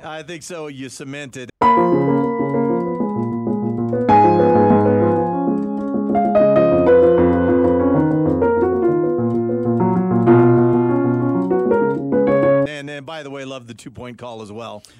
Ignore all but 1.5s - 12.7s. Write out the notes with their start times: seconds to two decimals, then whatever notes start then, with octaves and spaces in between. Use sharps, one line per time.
1.61 A#3 B5
1.77 F3
1.92 C#3
2.07 A#3
2.23 A#3
2.39 C#3
2.54 A#3
2.69 F3
2.85 B3
3.00 G#3
3.16 A#2
3.31 A#2
3.47 G#3
3.62 A#2
3.78 A#2
3.93 B3
4.09 G#2 G#5
4.24 F3
4.39 B3
4.55 G#2
4.70 G#2
4.85 B3
5.01 F3
5.17 F3
5.32 C#4
5.47 G#3
5.63 C#4
5.78 C#4
5.94 G#3
6.10 G#3
6.15 F5
6.25 G#3
6.35 C#3 D#5
6.56 F3 D#5
6.72 F2
6.86 F3 B4
7.02 F3
7.18 F2
7.33 F3
7.48 F2
7.64 F2
7.79 C#4
7.95 D#3
8.11 D#3
8.25 F2
8.42 A#3 A#4
8.56 F2
8.62 F#4
8.72 A#3
8.82 F4
8.88 D#3
9.03 B3
9.18 A#2
9.34 A#2
9.49 B3
9.65 A#2
9.80 F#3
9.96 F#3
10.11 A#2
10.27 B2 F4
10.42 B2
10.57 B2
10.73 B2
10.89 C#4
11.04 B2
11.20 C#4
11.34 F#3
11.50 B3 F#4
11.66 G#3
11.71 A#4
11.81 C#3
11.96 C#3
12.12 G#3 B4
12.27 C#3 C#5
12.43 C#3 C#5